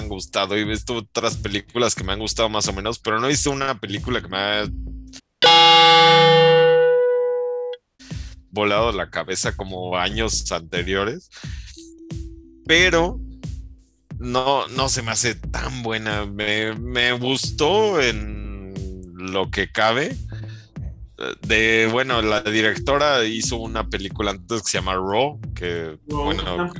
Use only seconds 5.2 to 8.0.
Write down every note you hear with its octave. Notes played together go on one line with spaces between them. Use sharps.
B4 G#5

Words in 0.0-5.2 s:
han gustado y he visto otras películas que me han gustado más o menos, pero no he visto una película que me ha